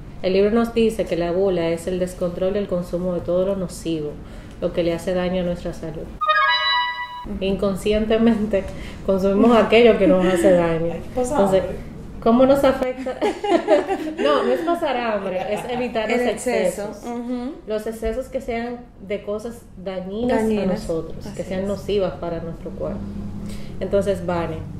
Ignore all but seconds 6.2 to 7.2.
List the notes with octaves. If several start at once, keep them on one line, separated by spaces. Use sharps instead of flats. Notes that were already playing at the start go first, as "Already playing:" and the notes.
D#6
D#5
G#6
C#6
B5